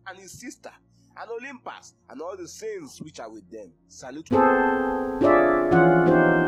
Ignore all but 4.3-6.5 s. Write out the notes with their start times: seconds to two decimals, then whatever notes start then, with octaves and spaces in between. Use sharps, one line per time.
4.31 B3 C4 G#4 A4 C5
5.21 D4 F4 G#4 C#5 D5 E5
5.71 E3 F3 C#4 F4 F#5
6.06 B3 D#4 F4 G4 C5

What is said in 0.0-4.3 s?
and his sister, and Olympas, and all the saints which are with them. Salute